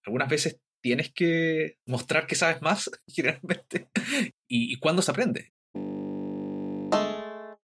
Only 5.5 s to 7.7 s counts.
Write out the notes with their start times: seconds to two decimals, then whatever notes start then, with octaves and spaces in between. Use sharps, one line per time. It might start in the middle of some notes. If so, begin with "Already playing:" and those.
5.75 G1
6.92 G#3 A3